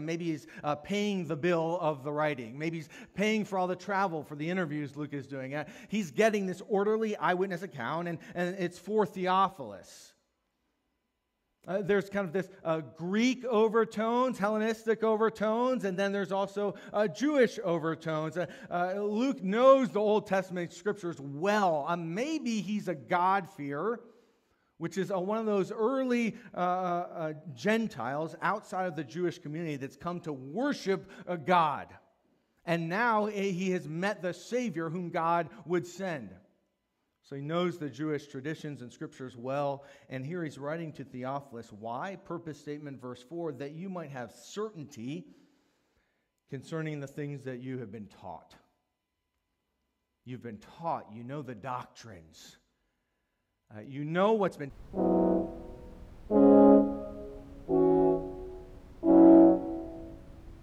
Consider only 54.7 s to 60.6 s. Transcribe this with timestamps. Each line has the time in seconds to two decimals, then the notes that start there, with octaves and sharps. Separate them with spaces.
54.94 G#2 F#3 B3 E4
56.31 G#2 G#3 C#4
57.68 E3 C#4 F#4
59.04 B2 F#3 C#4 E4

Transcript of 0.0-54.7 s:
maybe he's uh, paying the bill of the writing. Maybe he's paying for all the travel for the interviews Luke is doing. Uh, he's getting this orderly eyewitness account, and, and it's for Theophilus. Uh, there's kind of this uh, Greek overtones, Hellenistic overtones, and then there's also uh, Jewish overtones. Uh, uh, Luke knows the Old Testament scriptures well. Uh, maybe he's a God-fearer, which is one of those early Gentiles outside of the Jewish community that's come to worship God. And now he has met the Savior whom God would send. So he knows the Jewish traditions and scriptures well. And here he's writing to Theophilus. Why? Purpose statement, verse 4 that you might have certainty concerning the things that you have been taught. You've been taught, you know the doctrines. Uh, you know what's been